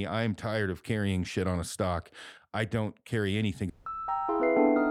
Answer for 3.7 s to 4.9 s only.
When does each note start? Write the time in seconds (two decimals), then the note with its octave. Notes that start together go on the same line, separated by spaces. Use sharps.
3.86 E6
4.08 G5 A#5 E6
4.29 E4 G#4 F5 C6
4.40 C4 E4 B4 E5 C7
4.56 B3 D4 A4 E5 G5
4.76 D#4 D#6 F6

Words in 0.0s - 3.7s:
I am tired of carrying shit on a stalk. I don't carry anything.